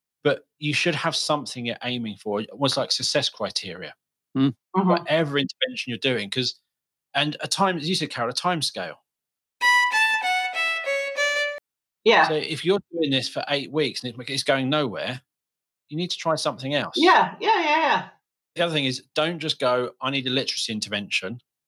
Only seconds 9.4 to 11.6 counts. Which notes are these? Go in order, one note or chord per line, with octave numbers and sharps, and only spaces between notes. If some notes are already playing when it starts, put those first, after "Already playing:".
B5
A5
F#5
E5
C#5
D5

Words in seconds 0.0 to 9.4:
But you should have something you're aiming for, almost like success criteria, Mhm. whatever intervention you're doing. Because and a time, as you said, Carol, a time scale.